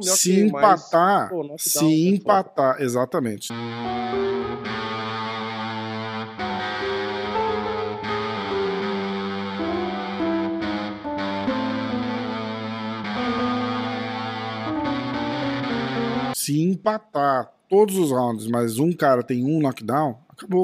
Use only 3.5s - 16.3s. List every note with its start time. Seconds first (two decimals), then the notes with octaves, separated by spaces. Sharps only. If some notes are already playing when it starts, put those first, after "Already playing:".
Already playing: A#2
3.85 F#4
4.13 G4
4.42 G#4
4.65 G#2
4.69 A2
6.39 G#2 F#4
6.49 G2
6.59 G#2
6.81 G4
7.24 G#4
7.35 A4
7.47 G#4
7.66 A4
8.03 G#2
8.08 A2 G#4
8.36 G2
8.50 G4
8.64 F#2
8.81 G#2
8.93 G2
9.59 E4
9.68 F4
9.77 F#4
10.20 E4
10.61 G#2 D#4
11.04 D4
11.18 G2
11.47 A2 C4
11.89 B3
13.04 G#2
13.16 A2 B3
13.26 A#3
13.38 B3
14.66 D#4
14.76 D4
14.85 B2 C#4
15.13 A#2 D4
15.32 C3
15.41 B2 C#4
15.63 B2
15.69 C3 A#3
15.96 A#3
16.12 B3